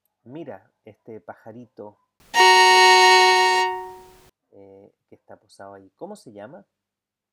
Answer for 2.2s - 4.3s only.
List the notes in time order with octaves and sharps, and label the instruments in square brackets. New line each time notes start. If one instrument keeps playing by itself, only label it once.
[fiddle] F#4 A#5